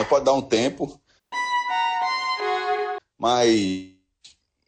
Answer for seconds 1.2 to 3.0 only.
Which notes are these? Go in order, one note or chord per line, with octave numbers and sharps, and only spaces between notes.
B5
F#5 A#5
C6
F#4 G#4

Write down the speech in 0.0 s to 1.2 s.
Pode dar um tempo,